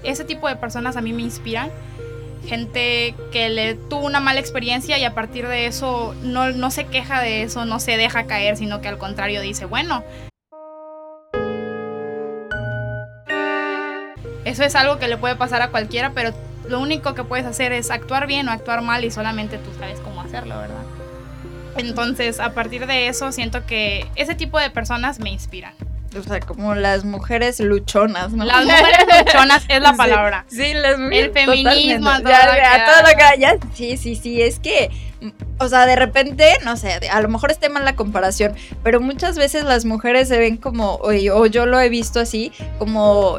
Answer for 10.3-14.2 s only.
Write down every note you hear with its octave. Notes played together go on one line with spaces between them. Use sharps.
D#4
A2 D3 E3 A3 G#4 B4
C2 A#2 G#3 F#6
D4 G4 D#5 A#6 F7